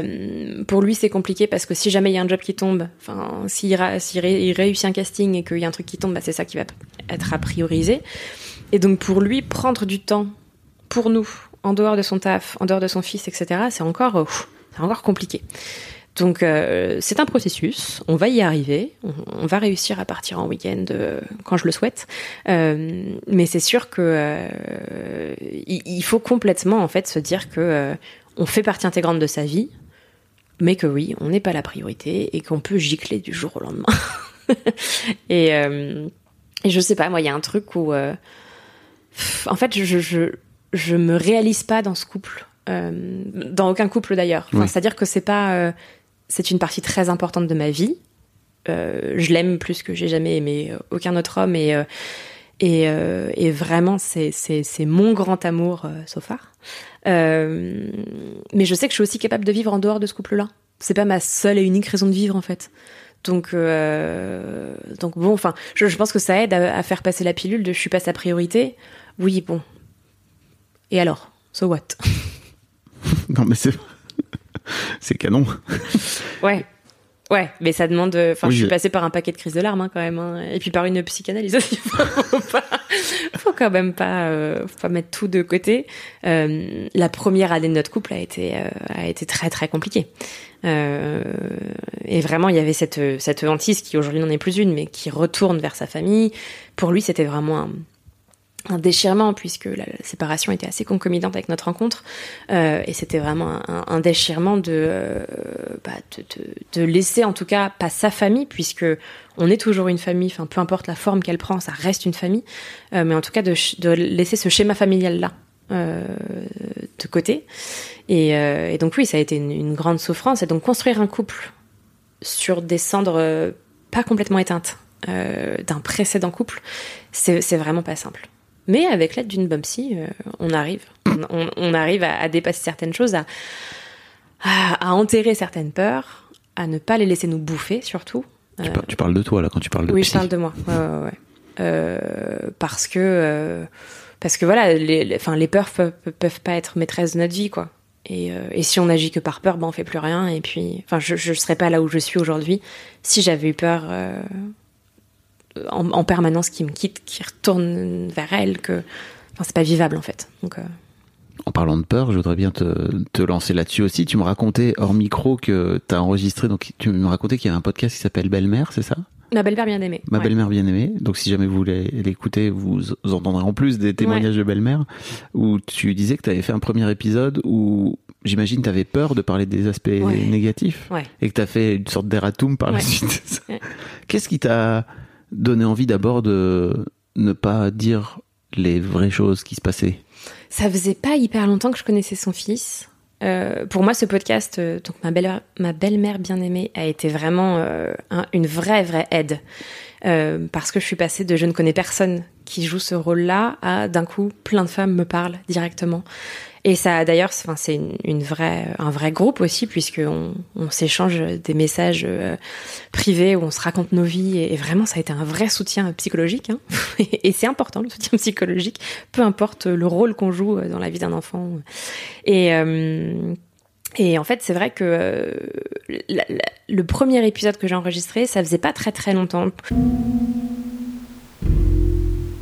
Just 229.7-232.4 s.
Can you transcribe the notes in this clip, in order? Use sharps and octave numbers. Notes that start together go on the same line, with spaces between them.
A#3 B3
F1 F4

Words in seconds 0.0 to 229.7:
Pour lui c'est compliqué parce que si jamais il y a un job qui tombe, enfin, s'il réussit un casting et qu'il y a un truc qui tombe, bah, c'est ça qui va être à prioriser. Et donc pour lui prendre du temps pour nous en dehors de son taf, en dehors de son fils, etc. C'est encore, c'est encore compliqué. Donc euh, c'est un processus, on va y arriver, on, on va réussir à partir en week-end euh, quand je le souhaite, Euh, mais c'est sûr que il, il faut complètement en fait se dire que on fait partie intégrante de sa vie, mais que oui, on n'est pas la priorité et qu'on peut gicler du jour au lendemain. et, et je sais pas, moi il y a un truc où, pff, en fait, je, je je me réalise pas dans ce couple, euh, dans aucun couple d'ailleurs. Enfin, Oui. C'est-à-dire que c'est pas euh, c'est une partie très importante de ma vie. Euh, je l'aime plus que j'ai jamais aimé euh, aucun autre homme et euh, et, vraiment c'est c'est c'est mon grand amour so far. Mais je sais que je suis aussi capable de vivre en dehors de ce couple-là. C'est pas ma seule et unique raison de vivre en fait. Donc donc bon, enfin, je, je pense que ça aide à, à faire passer la pilule de je suis pas sa priorité. Oui, bon. Et alors, so what? Non mais c'est c'est canon. Ouais. Ouais, mais ça demande. euh, Enfin, Oui, je suis passée par un paquet de crises de larmes hein, quand même, hein, et puis par une psychanalyse aussi. faut, pas, faut quand même pas, euh, faut pas mettre tout de côté. Euh, la première année de notre couple a été euh, a été très très compliquée. Et vraiment, il y avait cette cette hantise qui aujourd'hui n'en est plus une, mais qui retourne vers sa famille. Pour lui, c'était vraiment un, un déchirement puisque la, séparation était assez concomitante avec notre rencontre Euh, et c'était vraiment un, déchirement de, euh, bah, de, de, de laisser en tout cas pas sa famille puisque on est toujours une famille enfin peu importe la forme qu'elle prend ça reste une famille Euh, mais en tout cas de, de laisser ce schéma familial là euh, de côté. Et, euh, et donc oui ça a été une, une grande souffrance. Et donc construire un couple sur des cendres pas complètement éteintes d'un précédent couple c'est vraiment pas simple mais avec l'aide d'une Bumpsy, euh, on arrive. On, arrive à, à dépasser certaines choses, à, à, enterrer certaines peurs, à ne pas les laisser nous bouffer, surtout. Tu, Euh, par- tu parles de toi là quand tu parles de oui, psy. je parle de moi. Ouais, ouais, ouais. Euh, parce que, parce que voilà, les, les, peurs peuvent, peuvent pas être maîtresses de notre vie, quoi. Et, et si on agit que par peur, ben on fait plus rien. Et puis, enfin, je, je serais pas là où je suis aujourd'hui si j'avais eu peur en, en permanence qui me quitte, qui retourne vers elle, que, enfin, c'est pas vivable en fait. Donc, euh, En parlant de peur, je voudrais bien te, te lancer là-dessus aussi. Tu me racontais hors micro que tu as enregistré, donc tu me racontais qu'il y a un podcast qui s'appelle Belle-Mère, c'est ça? Ma belle-mère bien aimée. Ma ouais. belle-mère bien aimée. Donc si jamais vous voulez l'écouter, vous, entendrez en plus des témoignages de belle-mère où tu disais que tu avais fait un premier épisode où j'imagine tu avais peur de parler des aspects Ouais. négatifs Ouais. et que tu as fait une sorte d'erratum par la suite. Qu'est-ce qui t'a donné envie d'abord de ne pas dire les vraies choses qui se passaient Ça faisait pas hyper longtemps que je connaissais son fils. Euh, pour moi, ce podcast, euh, donc ma belle ma belle-mère bien aimée, a été vraiment euh, un- une vraie vraie aide parce que je suis passée de je ne connais personne qui joue ce rôle-là à d'un coup plein de femmes me parlent directement. Et ça, d'ailleurs, c'est- une, vraie, un vrai groupe aussi, puisqu'on on s'échange des messages euh, privés où on se raconte nos vies. Et, vraiment, ça a été un vrai soutien psychologique. Hein. et c'est important, le soutien psychologique, peu importe le rôle qu'on joue dans la vie d'un enfant. Euh, et en fait, c'est vrai que euh, le premier épisode que j'ai enregistré, ça faisait pas très très longtemps.